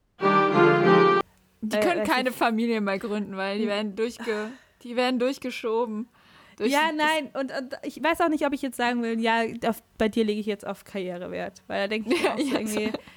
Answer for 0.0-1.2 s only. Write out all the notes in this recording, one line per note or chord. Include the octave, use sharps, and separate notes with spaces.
D#3 G3 D4 G4
D3 F3 G#3 F4
F3 G#3 C4 D#4 G4